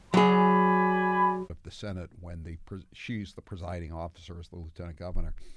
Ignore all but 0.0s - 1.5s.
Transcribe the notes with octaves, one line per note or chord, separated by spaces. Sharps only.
F#3 G#4 D5 G#5 B5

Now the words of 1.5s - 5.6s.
of the Senate when the she's the presiding officer as the lieutenant governor,